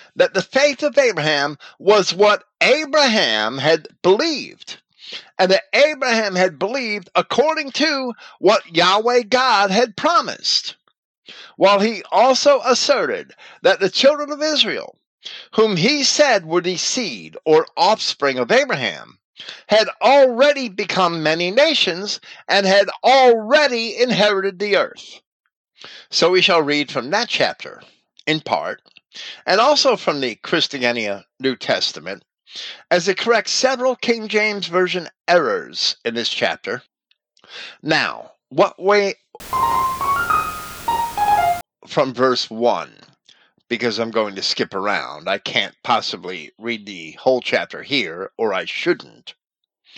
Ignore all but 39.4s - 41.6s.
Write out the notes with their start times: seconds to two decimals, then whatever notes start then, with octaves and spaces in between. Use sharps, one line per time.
39.53 C6
39.63 A#5
39.71 C6
40.01 C#6
40.16 F6
40.30 D#6
40.88 A#5
41.17 G#5
41.28 G#5
41.38 F5